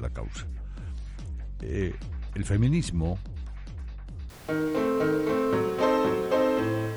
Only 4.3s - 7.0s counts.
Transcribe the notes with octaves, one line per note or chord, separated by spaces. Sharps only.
D#3
A3 C4
D#3
A3 C4
F#3
C4 D#4 A4 C5
F#3
C4 D#4 A4 C5
A2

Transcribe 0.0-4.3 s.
la causa. Eh, el feminismo